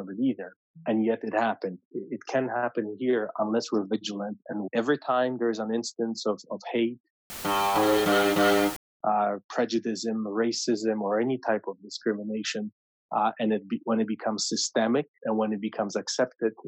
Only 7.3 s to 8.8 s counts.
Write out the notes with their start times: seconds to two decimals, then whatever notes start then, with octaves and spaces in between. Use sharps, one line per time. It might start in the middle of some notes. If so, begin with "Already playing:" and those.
7.45 G2
7.75 G#2
8.06 G2
8.36 G2